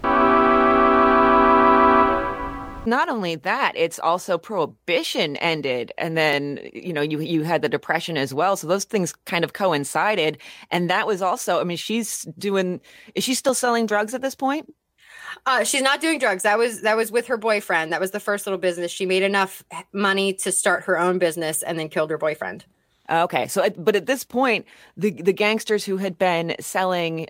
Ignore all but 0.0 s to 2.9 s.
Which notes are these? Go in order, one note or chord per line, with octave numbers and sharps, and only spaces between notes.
B3 C#4 E4 G4